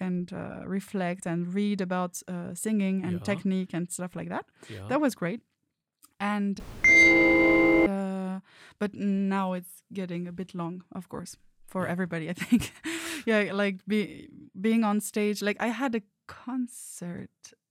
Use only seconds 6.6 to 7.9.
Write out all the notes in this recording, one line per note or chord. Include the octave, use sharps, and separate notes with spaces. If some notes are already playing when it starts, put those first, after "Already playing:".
D#3 G#3 C4 E4 C7